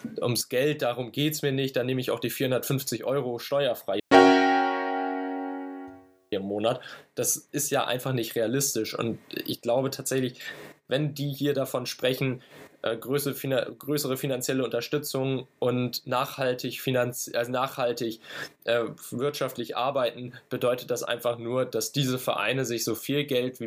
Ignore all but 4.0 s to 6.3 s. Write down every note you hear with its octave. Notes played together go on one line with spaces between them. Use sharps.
C#4 F#4 A#4 E5 G5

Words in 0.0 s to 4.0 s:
ums Geld, darum geht es mir nicht, dann nehme ich auch die 450 Euro steuerfrei